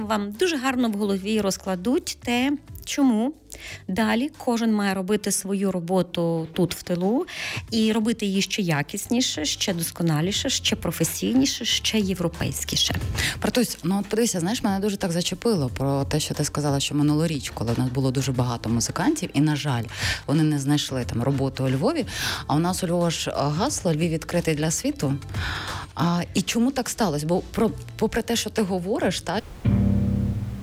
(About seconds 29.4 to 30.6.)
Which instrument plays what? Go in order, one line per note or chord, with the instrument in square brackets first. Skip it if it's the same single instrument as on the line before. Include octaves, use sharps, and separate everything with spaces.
[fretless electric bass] C2 G2 A#2